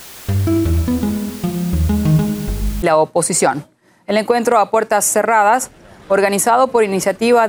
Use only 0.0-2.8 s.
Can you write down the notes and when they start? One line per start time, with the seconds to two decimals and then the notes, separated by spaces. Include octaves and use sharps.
0.29 G2
0.47 E4
0.65 E2
0.88 B3
1.03 G#3
1.44 F3
1.73 D#2
1.89 G#3
2.05 D#3
2.19 G#3
2.48 G1